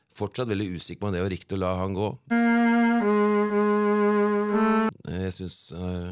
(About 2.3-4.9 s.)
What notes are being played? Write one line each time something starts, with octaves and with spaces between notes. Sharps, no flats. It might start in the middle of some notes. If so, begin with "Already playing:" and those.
Already playing: A#3
G#3
G#3
A3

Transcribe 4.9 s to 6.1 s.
Eh, Jeg syns